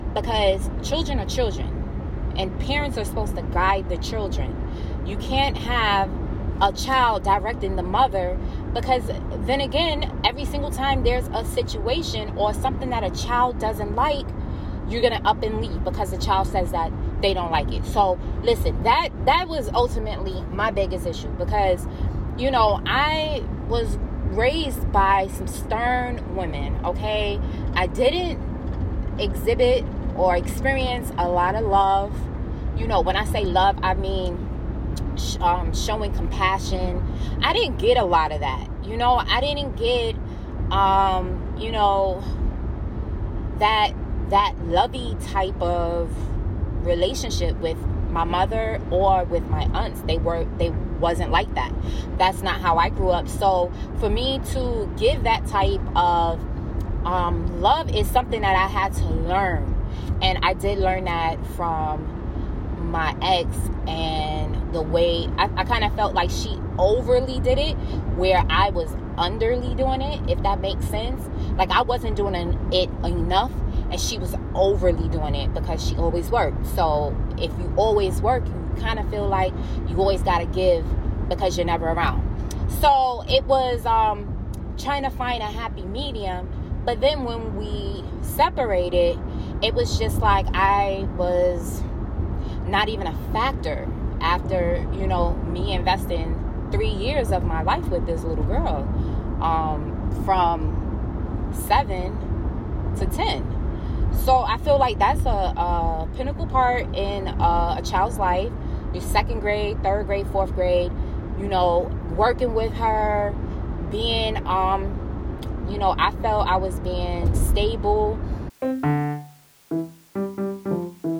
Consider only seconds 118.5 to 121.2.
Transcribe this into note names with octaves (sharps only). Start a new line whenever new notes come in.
C4
D3
E3
G3
G3
G3
F3
E3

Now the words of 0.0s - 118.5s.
because children are children and parents are supposed to guide the children. You can't have a child directing the mother because then again, every single time there's a situation or something that a child doesn't like, you're gonna up and leave because the child says that they don't like it. So listen, that that was ultimately my biggest issue because you know I was raised by some stern women. Okay, I didn't exhibit or experience a lot of love. You know, when I say love, I mean um, showing compassion. I didn't get a lot of that. You know, I didn't get, um, you know, that that lovey type of relationship with my mother or with my aunts. They were they wasn't like that. That's not how I grew up. So for me to give that type of um, love is something that I had to learn and I did learn that from my ex and the way I, I kind of felt like she overly did it where I was underly doing it, if that makes sense. Like I wasn't doing it enough and she was overly doing it because she always worked. So if you always work, you kind of feel like you always got to give because you're never around. So it was um, trying to find a happy medium. But then when we separated, it was just like I was not even a factor after, you know, me investing three years of my life with this little girl um, from seven to 10. So I feel like that's a, a pinnacle part in a child's life. Your second grade, third grade, fourth grade, you know, working with her, being, um, you know, I felt I was being stable